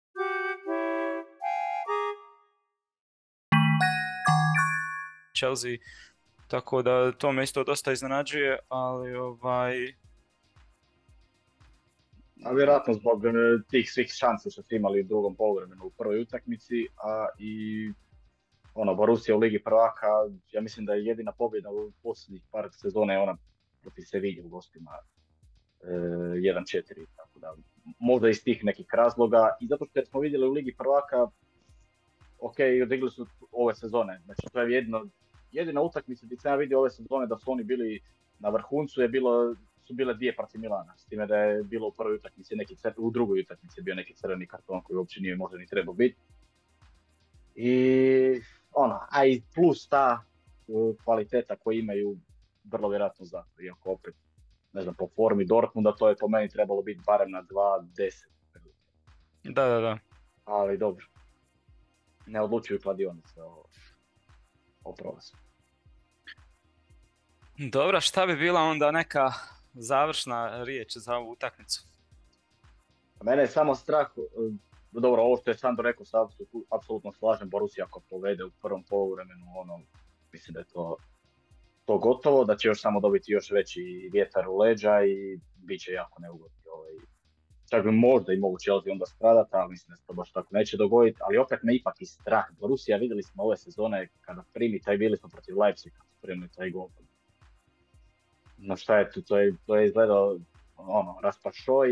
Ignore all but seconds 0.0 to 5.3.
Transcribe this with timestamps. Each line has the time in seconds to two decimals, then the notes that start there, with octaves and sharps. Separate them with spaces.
0.16 F#4 G4 D6 G6
0.66 E4 G4 C#5
1.41 F5 G5 G#5
1.87 G#4 A#5 D6 D#6
3.52 D#3 A3 B6 D#7 F#7
3.81 F#5 F#6 G#6 A#6 D#7
4.25 D#3 F#5 D6 G#6
4.55 C#6 F#6 G#6 A6 D7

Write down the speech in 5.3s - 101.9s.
Chelsea, tako da to me isto dosta iznenađuje, ali ovaj, A vjerojatno zbog e, tih svih šansi što su imali u drugom poluvremenu u prvoj utakmici, a i ono, Borussia u Ligi prvaka, ja mislim da je jedina pobjeda u posljednjih par sezona ona protiv Sevilla u gostima e, 1-4, tako da možda iz tih nekih razloga i zato što smo vidjeli u Ligi prvaka, ok, odigli su ove sezone, znači to je jedino, jedina utakmica gdje sam vidio ove sezone da su oni bili na vrhuncu je bilo su bile dvije protiv Milana, s time da je bilo u prvoj utakmici neki cr... u drugoj utakmici je bio neki crveni karton koji uopće nije možda ni trebao biti. I ono, a i plus ta uh, kvaliteta koju imaju vrlo vjerojatno zato, iako opet ne znam, po formi Dortmunda to je po meni trebalo biti barem na 2.10. da, da, da. Ali dobro, ne odlučuju kladionice o, o prolazu. Dobro, šta bi bila onda neka završna riječ za ovu utakmicu? Mene je samo strah, e, dobro, ovo što je Sandro rekao, se apsolutno- apsolutno slažem, Borussia ako povede u prvom poluvremenu, ono, mislim da je to, to gotovo, da će još samo dobiti još veći vjetar u leđa i bit će jako neugodno. Ovaj. Čak bi možda i mogu Chelsea onda stradati, ali mislim da se to baš tako neće dogoditi, ali opet me ipak i strah. Borussia vidjeli smo ove sezone kada primi taj, bili smo protiv Leipziga, kad primili taj gol. No šta je tu, to je, to je izgledao ono, raspašoj